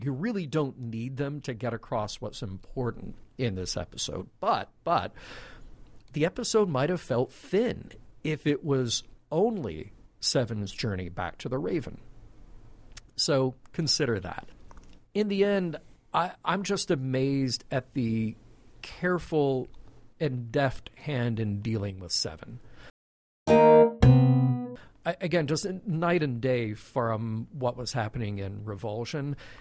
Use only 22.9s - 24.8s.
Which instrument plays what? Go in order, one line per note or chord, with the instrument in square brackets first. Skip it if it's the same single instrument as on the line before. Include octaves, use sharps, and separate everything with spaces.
[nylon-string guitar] D#3 A#3 D#5
[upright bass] C3 [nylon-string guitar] B3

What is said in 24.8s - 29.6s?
I, again, just night and day from what was happening in Revulsion.